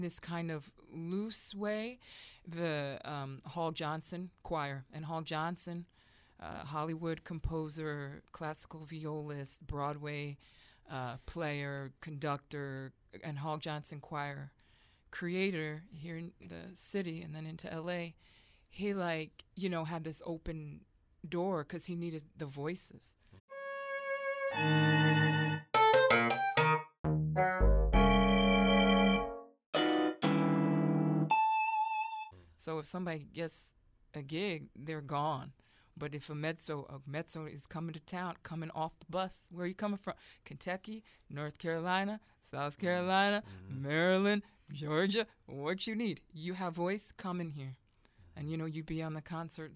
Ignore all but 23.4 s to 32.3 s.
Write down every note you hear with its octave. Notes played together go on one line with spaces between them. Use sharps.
C#5
A2 D#3 D4 A5 F#6 A#6
A4
C5
A#2
G5
D#3
D#2
F#3
G#1 D#2
F1 G3 A3 A#3 C#4
D#4 F4 F#4 B4 D5 D#5
D3 D#3 G3 C#4 E4 B4
A5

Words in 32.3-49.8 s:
So if somebody gets a gig, they're gone. But if a mezzo a mezzo is coming to town, coming off the bus, where are you coming from? Kentucky, North Carolina, South mm-hmm. Carolina, mm-hmm. Maryland, Georgia, what you need. You have voice, come in here. And you know, you be on the concert